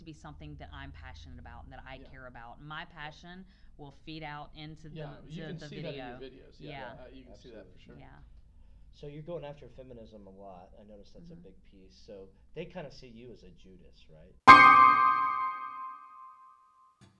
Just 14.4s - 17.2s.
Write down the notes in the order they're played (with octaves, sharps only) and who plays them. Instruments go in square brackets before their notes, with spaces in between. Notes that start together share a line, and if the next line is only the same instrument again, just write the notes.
[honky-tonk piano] C6 D6 D#6 G6 C7 C#7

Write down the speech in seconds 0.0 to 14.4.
to be something that I'm passionate about and that I Yeah. care about. My passion will feed out into the, Yeah, you to can the see video. that in your videos. Yeah, Yeah. uh, you can see that for sure. Yeah. So you're going after feminism a lot. I noticed that's Mhm. a big piece. So they kind of see you as a Judas, right?